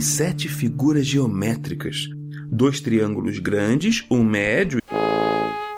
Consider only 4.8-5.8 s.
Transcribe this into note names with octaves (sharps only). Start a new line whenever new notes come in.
A1 G#4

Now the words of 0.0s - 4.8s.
sete figuras geométricas. Dois triângulos grandes, um médio